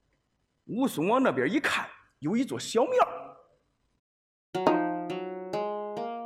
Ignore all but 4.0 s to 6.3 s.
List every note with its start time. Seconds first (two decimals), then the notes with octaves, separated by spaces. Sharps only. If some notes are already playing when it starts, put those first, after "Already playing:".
4.55 F#3
4.66 F3 D#4
5.10 F#3
5.53 G#3
5.97 A#3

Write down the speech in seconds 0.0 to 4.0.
武松往那边一看，有一座小庙。